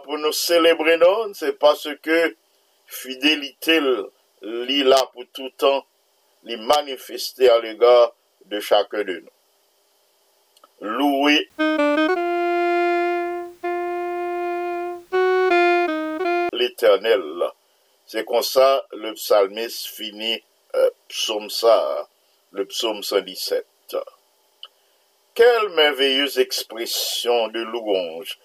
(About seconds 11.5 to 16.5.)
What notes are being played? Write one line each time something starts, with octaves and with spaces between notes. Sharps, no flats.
D#4
D4
D#4
F#4
F4
F4
F#4
F4
D#4
F#4
F4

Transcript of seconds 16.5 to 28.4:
l'Éternel. C'est comme ça le psalmiste finit euh, psaume le psaume 117. Quelle merveilleuse expression de louange